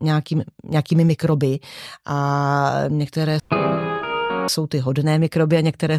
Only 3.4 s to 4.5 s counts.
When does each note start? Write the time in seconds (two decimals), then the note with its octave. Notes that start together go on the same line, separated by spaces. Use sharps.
3.52 E3 G3 C4 G#4
3.78 G#4
4.03 A#4
4.30 F#3 A#3 C#4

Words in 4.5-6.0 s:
jsou ty hodné mikroby a některé